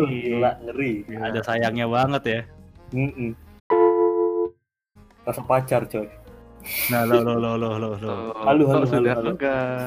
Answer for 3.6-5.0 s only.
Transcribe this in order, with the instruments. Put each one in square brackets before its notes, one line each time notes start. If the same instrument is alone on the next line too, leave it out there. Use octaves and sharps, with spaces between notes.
[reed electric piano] F4 A4 B5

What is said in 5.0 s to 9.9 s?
Rasa pacar, coy. Nah, lo lo lo lo lo lo. Oh, Halo, halo, sudah halo, ngegas.